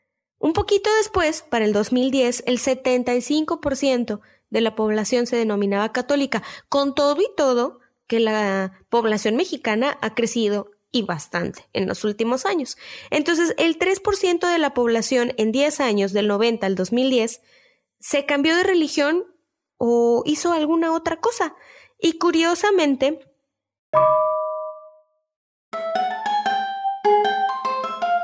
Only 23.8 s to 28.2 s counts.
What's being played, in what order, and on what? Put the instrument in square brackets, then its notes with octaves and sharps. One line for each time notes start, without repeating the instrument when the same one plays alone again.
[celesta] D#5 B5 D6
[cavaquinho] E5
F#5
A5
G#5
G5
G#4
G5
C6
C5
E5
F5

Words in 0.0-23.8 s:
Un poquito después, para el 2010, el 75% de la población se denominaba católica, con todo y todo que la población mexicana ha crecido y bastante en los últimos años. Entonces, el 3% de la población en 10 años, del 90 al 2010, se cambió de religión o hizo alguna otra cosa. Y curiosamente,